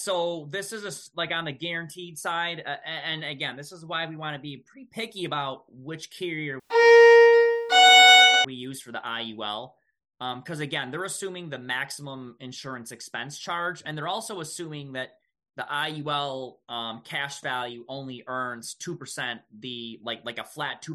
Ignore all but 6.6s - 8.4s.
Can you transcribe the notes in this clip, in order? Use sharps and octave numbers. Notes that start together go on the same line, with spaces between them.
A#4
F#5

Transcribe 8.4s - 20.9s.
we use for the IUL because um, again, they're assuming the maximum insurance expense charge, and they're also assuming that the IUL um, cash value only earns two percent, the like like a flat two